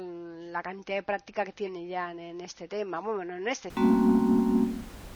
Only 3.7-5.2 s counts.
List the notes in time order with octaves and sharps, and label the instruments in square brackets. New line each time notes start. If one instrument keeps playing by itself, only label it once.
[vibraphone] G3 A3 A#3 C4 C#4 F#4